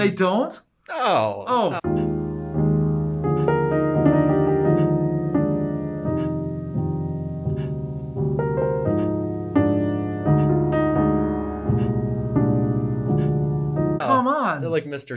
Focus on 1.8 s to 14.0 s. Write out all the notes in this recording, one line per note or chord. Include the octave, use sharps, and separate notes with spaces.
D#2 D#3 G#3 F4
D#2 D#3 G#3
D#2 D3 F3 G#4
A#4
D#4
D#2 D3 F3 D#4
D4
D#4
G4
G4
D#2 D3 F3 G#3 D#4
D#2 D3 F3 G#3 D4
F2 C3 D#3 D#4
F2 C3 D#3
D2 C3 G3
D2 C3 G3
A#4
C5
A#4
G#2 F3 G#3 D#4
G#2 F3 G#3 D4
D2 D3 G#3 D#4
F4
D#4
D2 D3 G#3 D#4
C2 A#2 G#3
C2 A#2 G#3 D4
D2 D3 F3 G#3
D3 F3 G#3 D#4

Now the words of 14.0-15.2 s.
come on. They're like Mr.